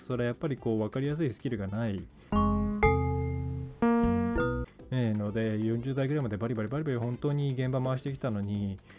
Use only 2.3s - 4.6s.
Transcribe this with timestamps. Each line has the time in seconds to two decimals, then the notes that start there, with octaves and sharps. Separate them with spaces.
2.32 F1 G#3 B5 C#6
2.83 E2 C3 A4 G#5 D#6 C7
3.82 A#3
4.03 F#2 F#3
4.36 B1 B3 E4 B4 D#6